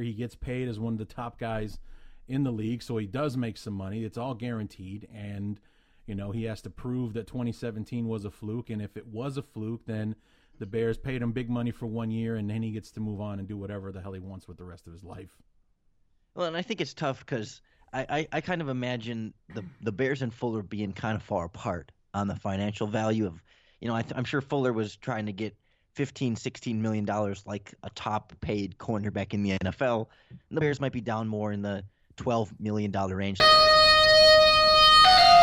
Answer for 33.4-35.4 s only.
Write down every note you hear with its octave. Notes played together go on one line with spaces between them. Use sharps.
D#5
F#5
F5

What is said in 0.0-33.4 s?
He gets paid as one of the top guys in the league, so he does make some money. It's all guaranteed, and you know he has to prove that 2017 was a fluke, and if it was a fluke, then the Bears paid him big money for one year, and then he gets to move on and do whatever the hell he wants with the rest of his life. Well, and I think it's tough because I, I, I, kind of imagine the the Bears and Fuller being kind of far apart on the financial value of, you know, I am sure Fuller was trying to get 15, 16 million dollars like a top paid cornerback in the NFL. The Bears might be down more in the 12 million dollar range.